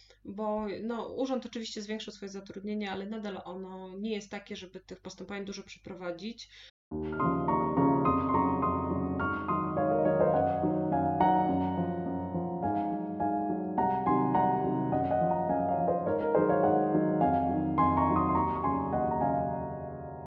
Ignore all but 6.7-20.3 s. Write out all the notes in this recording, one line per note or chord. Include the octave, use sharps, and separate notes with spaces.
D#2
F6
C#3 F3 C6 D#6
D#2 A#5 C#6
C#3 F3 A#5 C#6
F2 C6 D#6
C6
C#3 F#3 A#5 C#6
F2 C6 D#6
C#3 F#3
G#2 C#6 F6
D#3 F#3 C6 D#6
G#2 C#5 F5
A#4 C#5
D#5
D#3 F#3 A#4 C#5
C5 D#5
F5
F#2 D#5 F#5
D#3 F#3
F#2 F5 G#5
D#3 F#3 F#5 A#5
F#2
F3
F#2
F3
G#2 F5 G#5
F#3
G#2 F5 G#5
F#3
C2 F#5 A#5
C3 D#3 F#3 G#5 C6
C2 F#5 A#5
C3 D#3 F#3
F#2 D#5 F#5
D#5 F#5
F3
F#5 A#5
F#2 F5 G#5
C#5 F5
F3
C5 D#5
G#2 A#4 C#5
A#4
D#3 F#3 G#4 C5
C#5 F5
G#2 D#5 F#5
D#3 F#3
F2 F5 G#5
D#3 F#3
F2 G#5 C6
A#5 C#6
D#3 F#3
C6 D#6
C6
D#2 A#5 C#6
C#6
C#3 F#3 G#5 C6
D#2 D#5 F#5
A#5
C#3 F#3 F5 G#5